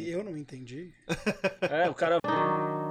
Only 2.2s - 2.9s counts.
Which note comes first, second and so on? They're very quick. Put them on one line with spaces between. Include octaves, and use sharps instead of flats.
D4 D#4 D#3 F#3